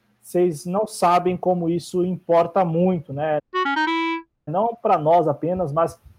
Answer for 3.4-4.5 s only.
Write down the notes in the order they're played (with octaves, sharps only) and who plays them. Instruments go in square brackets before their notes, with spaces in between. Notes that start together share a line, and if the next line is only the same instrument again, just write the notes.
[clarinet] F#4
C#4
D#4
E4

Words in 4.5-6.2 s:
Não para nós apenas, mas